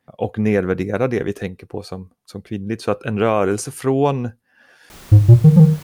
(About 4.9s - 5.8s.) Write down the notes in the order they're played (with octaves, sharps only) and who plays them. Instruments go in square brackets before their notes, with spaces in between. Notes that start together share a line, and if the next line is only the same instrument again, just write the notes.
[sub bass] G#2
A#2
D#3
F3
D#3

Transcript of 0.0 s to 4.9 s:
och nedvärdera det vi tänker på som, som kvinnligt. Så att en rörelse från